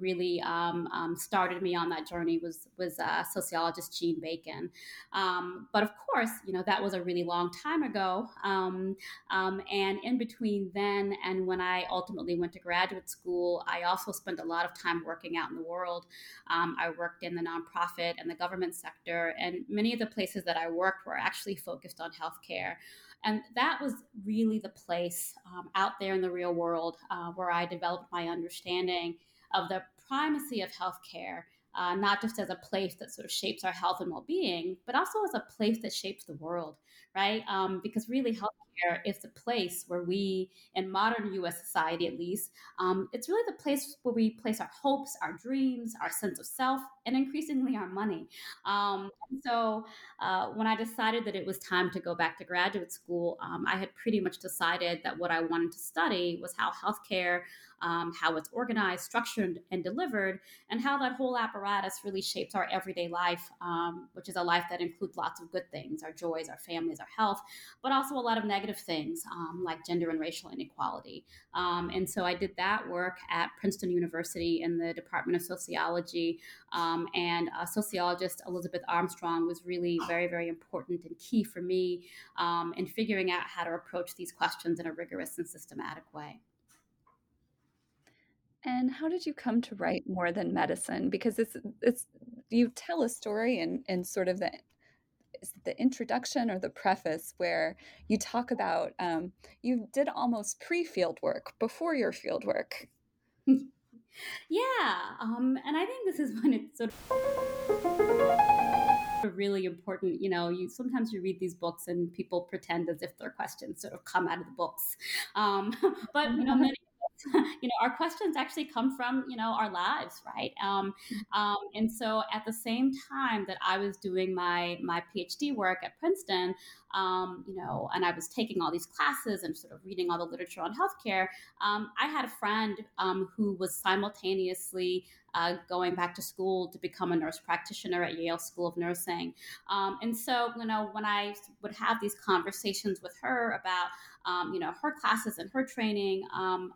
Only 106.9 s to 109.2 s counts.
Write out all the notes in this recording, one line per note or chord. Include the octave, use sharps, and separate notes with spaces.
C5
C#5
C5
G#4
F4
G#4
A#4
C#5
F5
G#5
G#5
G5
G5
G#5